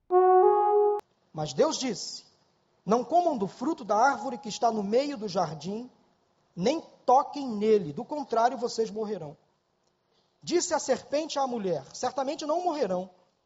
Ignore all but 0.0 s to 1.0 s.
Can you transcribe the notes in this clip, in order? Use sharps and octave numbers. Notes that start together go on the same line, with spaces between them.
F#4
G#4